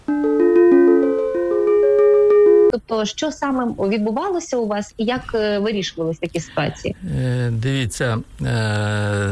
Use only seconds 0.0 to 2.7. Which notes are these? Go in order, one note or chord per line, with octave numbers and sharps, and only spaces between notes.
D4
A4
F4
F4
C#4
A4
C5
C5
F4
G#4
G#4
C#5
G#4
G#4
G#4
F4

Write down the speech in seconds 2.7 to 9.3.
тобто що саме відбувалося у вас, і як е, вирішувалися такі ситуації? Е, дивіться, е,